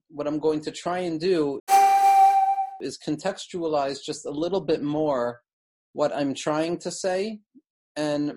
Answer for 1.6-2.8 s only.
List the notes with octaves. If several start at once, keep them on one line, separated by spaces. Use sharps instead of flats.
G5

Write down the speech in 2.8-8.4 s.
is contextualize just a little bit more what I'm trying to say, and